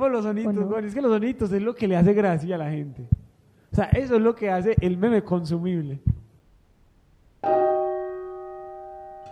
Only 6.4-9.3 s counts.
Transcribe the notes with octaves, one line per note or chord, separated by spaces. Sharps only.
F#4 D#5 G5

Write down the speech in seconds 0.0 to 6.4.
por los sonitos, Bueno. es que los sonitos es lo que le hace gracia a la gente. O sea, eso es lo que hace el meme consumible.